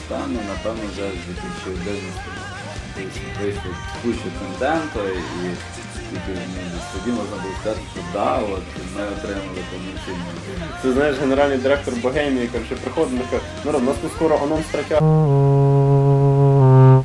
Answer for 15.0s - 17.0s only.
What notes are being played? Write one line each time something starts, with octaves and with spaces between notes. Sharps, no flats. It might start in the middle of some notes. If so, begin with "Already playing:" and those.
Already playing: D#3
C#3
C3